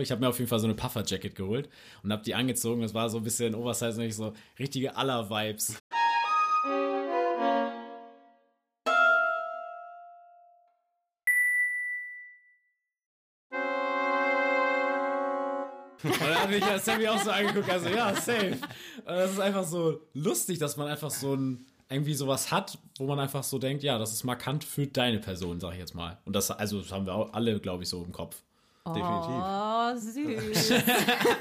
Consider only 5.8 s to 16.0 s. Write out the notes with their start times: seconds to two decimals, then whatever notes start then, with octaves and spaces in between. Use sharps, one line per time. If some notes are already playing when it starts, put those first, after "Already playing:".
5.92 G#5 A#5
6.25 D#6
6.65 C#4 G4
7.08 F4 B4
7.37 A#3 C#4
8.86 E5 F5
11.27 B6
13.53 C4 C#4 F#4 C5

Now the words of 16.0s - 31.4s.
Und dann habe ich ja Sammy auch so angeguckt, also ja, safe. Und das ist einfach so lustig, dass man einfach so ein irgendwie sowas hat, wo man einfach so denkt, ja, das ist markant für deine Person, sag ich jetzt mal. Und das, also, das haben wir auch alle, glaube ich, so im Kopf. Definitiv. Oh, süß.